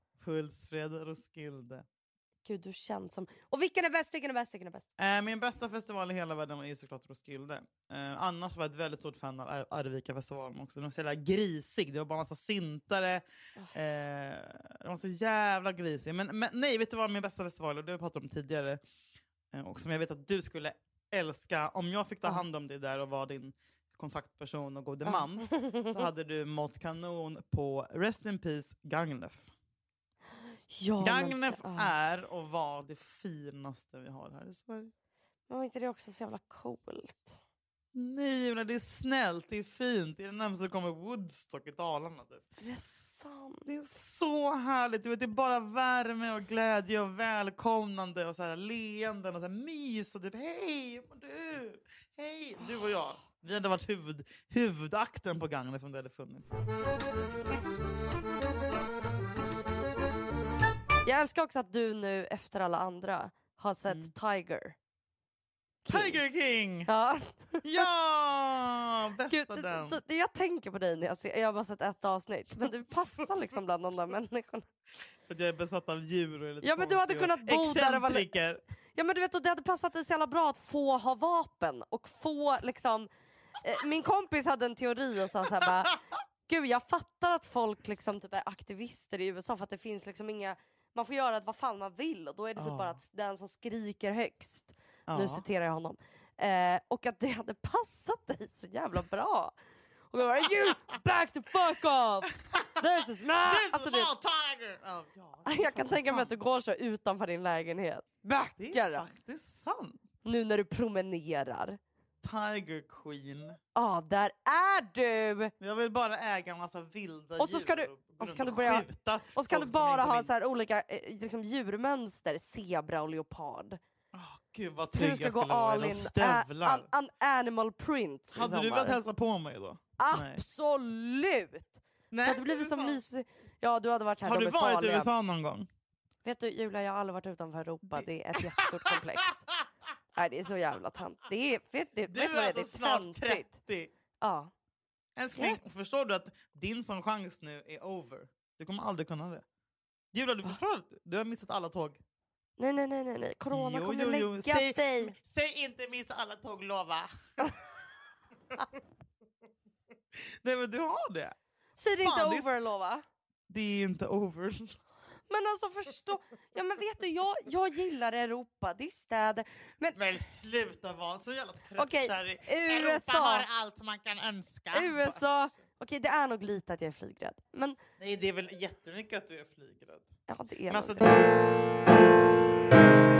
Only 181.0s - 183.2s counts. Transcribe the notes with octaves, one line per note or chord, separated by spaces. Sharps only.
A#2 F3 A3
A#2 F3 A3
C3 D#3 G#3